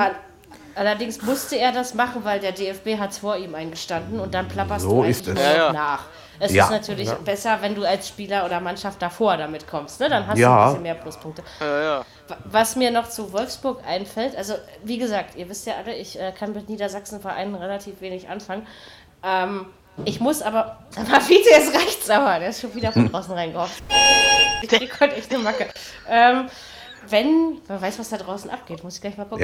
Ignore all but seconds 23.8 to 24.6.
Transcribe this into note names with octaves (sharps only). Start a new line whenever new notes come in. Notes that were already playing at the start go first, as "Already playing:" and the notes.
G#5 F7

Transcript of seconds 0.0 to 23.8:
All- Allerdings musste er das machen, weil der DFB hat es vor ihm eingestanden und dann plapperst So du ist es. Ja, ja. nach. Es Ja. ist natürlich besser, wenn du als Spieler oder Mannschaft davor damit kommst. Ne? Dann hast Ja. du ein bisschen mehr Pluspunkte. Ja, ja. Wa- Was mir noch zu Wolfsburg einfällt, also wie gesagt, ihr wisst ja alle, ich äh, kann mit Niedersachsen-Vereinen relativ wenig anfangen. Ähm, ich muss aber, aber Fiete, jetzt reicht's aber, der ist schon wieder von draußen reingehofft.